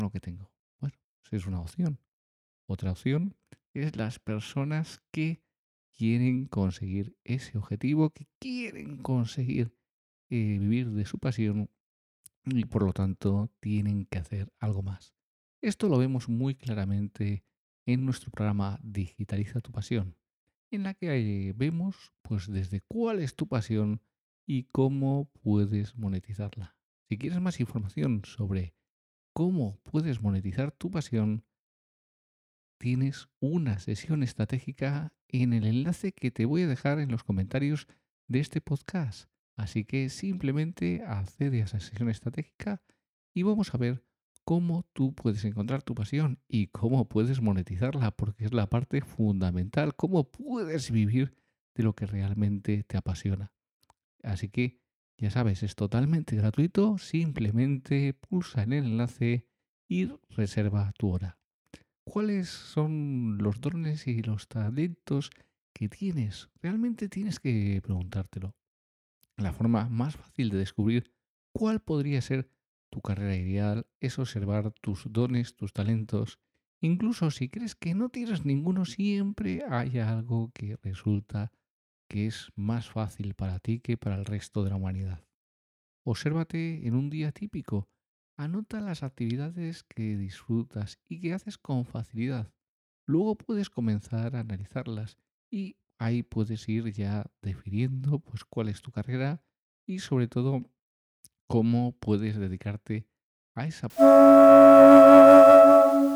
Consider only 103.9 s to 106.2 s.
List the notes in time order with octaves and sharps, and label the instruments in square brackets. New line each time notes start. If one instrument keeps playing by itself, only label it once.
[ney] C#4 [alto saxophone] E5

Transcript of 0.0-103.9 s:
lo que tengo. Bueno, esa es una opción. Otra opción es las personas que quieren conseguir ese objetivo, que quieren conseguir eh, vivir de su pasión y por lo tanto tienen que hacer algo más. Esto lo vemos muy claramente en nuestro programa Digitaliza tu pasión en la que vemos pues desde cuál es tu pasión y cómo puedes monetizarla. Si quieres más información sobre cómo puedes monetizar tu pasión, tienes una sesión estratégica en el enlace que te voy a dejar en los comentarios de este podcast. Así que simplemente accede a esa sesión estratégica y vamos a ver cómo tú puedes encontrar tu pasión y cómo puedes monetizarla, porque es la parte fundamental, cómo puedes vivir de lo que realmente te apasiona. Así que ya sabes, es totalmente gratuito, simplemente pulsa en el enlace y reserva tu hora. ¿Cuáles son los dones y los talentos que tienes? Realmente tienes que preguntártelo. La forma más fácil de descubrir cuál podría ser tu carrera ideal es observar tus dones, tus talentos. Incluso si crees que no tienes ninguno, siempre hay algo que resulta que es más fácil para ti que para el resto de la humanidad. Obsérvate en un día típico. Anota las actividades que disfrutas y que haces con facilidad. Luego puedes comenzar a analizarlas y ahí puedes ir ya definiendo pues cuál es tu carrera y sobre todo cómo puedes dedicarte a esa